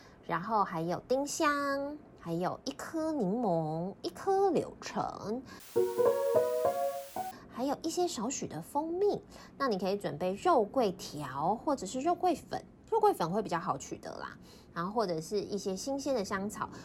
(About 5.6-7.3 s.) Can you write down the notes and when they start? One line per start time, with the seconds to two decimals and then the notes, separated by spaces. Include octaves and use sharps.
5.76 F#4 A#4
5.98 B4
6.05 A#4 C#5
6.35 B4 D#5
6.65 C#5 F5
7.16 F#5